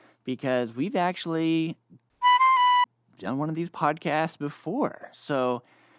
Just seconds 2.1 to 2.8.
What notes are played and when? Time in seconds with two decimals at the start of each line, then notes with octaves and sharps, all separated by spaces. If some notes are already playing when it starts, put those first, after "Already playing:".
2.23 B5
2.39 C6
2.57 B5